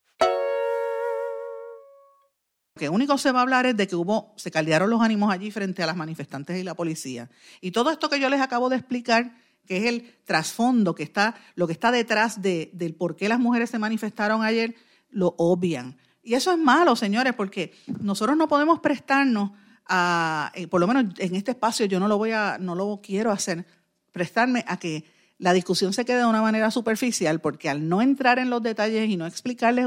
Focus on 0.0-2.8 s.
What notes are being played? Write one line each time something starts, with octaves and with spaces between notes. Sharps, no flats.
F#4 A#4 C#5 E5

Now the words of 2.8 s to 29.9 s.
que único se va a hablar es de que hubo, se caldearon los ánimos allí frente a las manifestantes y la policía. Y todo esto que yo les acabo de explicar, que es el trasfondo, que está, lo que está detrás de, del por qué las mujeres se manifestaron ayer, lo obvian. Y eso es malo, señores, porque nosotros no podemos prestarnos a, eh, por lo menos en este espacio yo no lo voy a, no lo quiero hacer, prestarme a que la discusión se quede de una manera superficial, porque al no entrar en los detalles y no explicarles